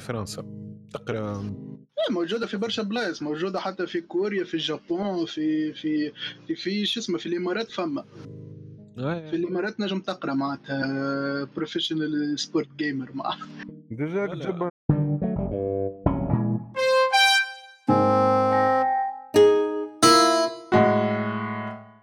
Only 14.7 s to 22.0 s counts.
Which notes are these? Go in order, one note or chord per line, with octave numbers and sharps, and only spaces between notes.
D3 D#3 G3
F#3 A3
F1 G3
G2
D#1 C2 F#3 C#4
A#2 E3 G#3
C5
G5
G#2 A#3 C4 G#5
G5 G#5 A#6
D#4 G#4
A#3 E4 F4
A2 G#3 F#4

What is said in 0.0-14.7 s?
فرنسا. تقرأ موجودة في برشا بلايص موجودة حتى في كوريا في اليابان في في في, في شو اسمه في الإمارات فما. في الإمارات نجم تقرأ معناتها professional sport gamer مع ديجا